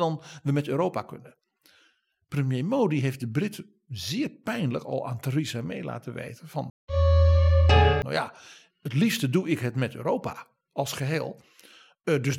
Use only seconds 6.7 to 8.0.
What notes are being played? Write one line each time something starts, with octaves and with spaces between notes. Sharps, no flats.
E2 C#5 D5
E2
D3 G#4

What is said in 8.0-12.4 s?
nou ja, het liefste doe ik het met Europa als geheel. Uh, dus